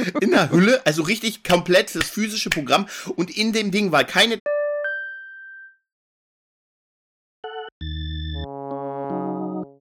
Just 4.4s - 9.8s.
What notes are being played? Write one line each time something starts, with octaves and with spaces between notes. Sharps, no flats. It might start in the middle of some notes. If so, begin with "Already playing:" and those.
D5
G6
A4 F#5
D#2 A6
C#3
C#4
F#3 D#4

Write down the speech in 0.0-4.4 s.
in der Hülle, also richtig komplett das physische Programm und in dem Ding war keine